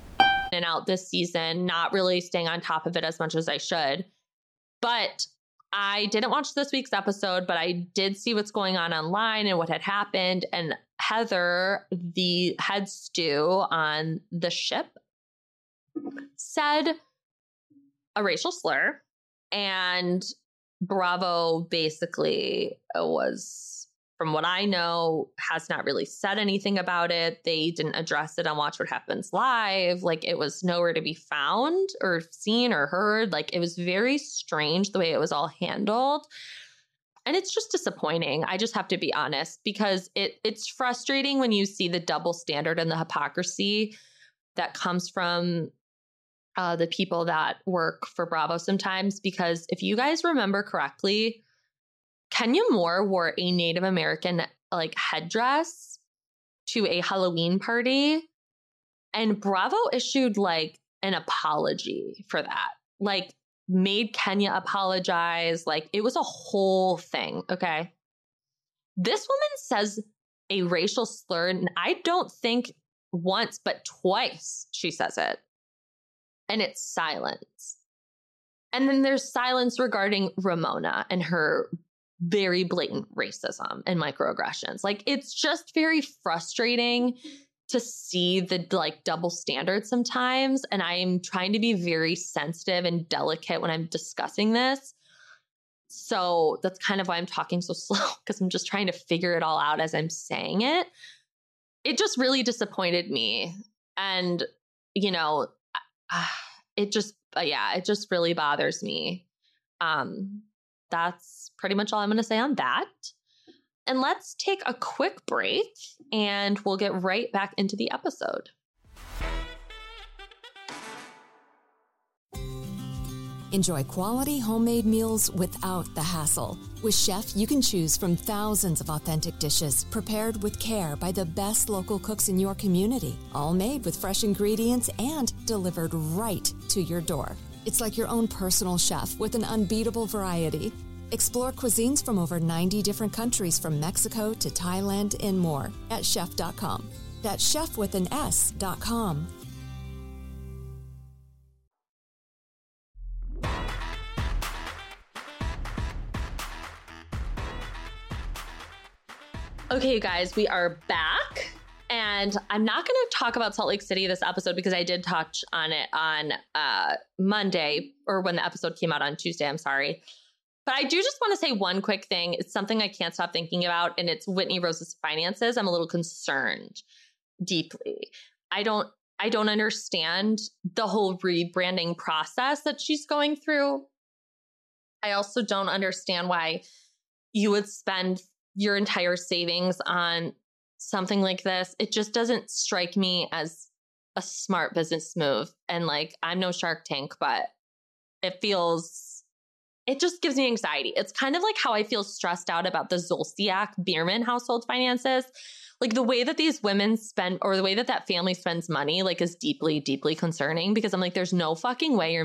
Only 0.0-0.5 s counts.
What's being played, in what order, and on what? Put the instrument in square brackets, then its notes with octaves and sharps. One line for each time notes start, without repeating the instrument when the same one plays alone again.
[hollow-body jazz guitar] G5